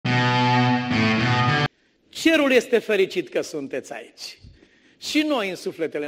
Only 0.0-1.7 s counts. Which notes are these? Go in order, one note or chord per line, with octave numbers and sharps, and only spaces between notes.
B2
A2
B2
D3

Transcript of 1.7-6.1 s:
Cerul este fericit că sunteți aici. Și noi în sufletele